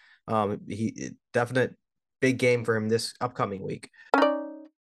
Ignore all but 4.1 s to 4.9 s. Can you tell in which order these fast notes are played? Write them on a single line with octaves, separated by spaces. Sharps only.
C#4 D#4 D5